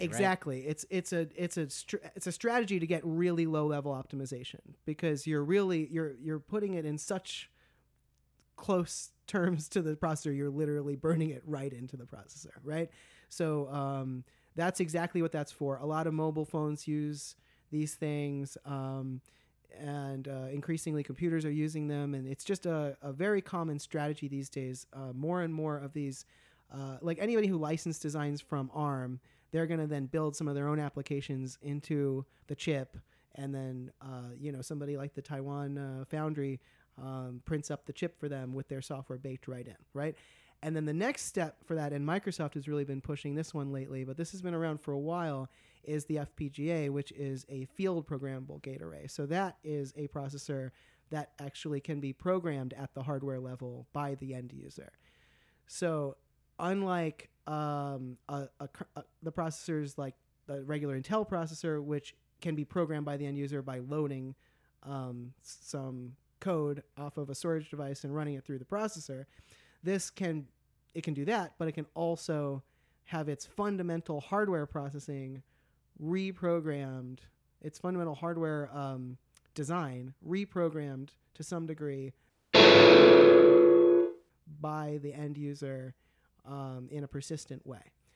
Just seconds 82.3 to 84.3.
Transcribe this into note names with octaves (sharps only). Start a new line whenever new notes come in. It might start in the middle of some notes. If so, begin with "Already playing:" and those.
F4 G#4 A4 B4 C#5 E5